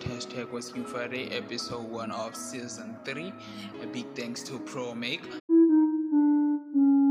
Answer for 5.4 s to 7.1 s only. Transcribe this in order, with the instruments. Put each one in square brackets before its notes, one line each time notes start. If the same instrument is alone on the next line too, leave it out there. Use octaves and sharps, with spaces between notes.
[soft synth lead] E4
D#4
D4
C#4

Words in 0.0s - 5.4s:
Hashtag New Friday, episode 1 of season 3. A big thanks to Pro Make.